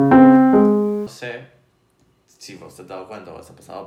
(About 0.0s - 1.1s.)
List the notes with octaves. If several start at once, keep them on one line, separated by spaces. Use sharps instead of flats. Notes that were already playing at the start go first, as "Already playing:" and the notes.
Already playing: C#3
C4
G#3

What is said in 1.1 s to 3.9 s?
sé si vos te has dado cuenta o has pasado,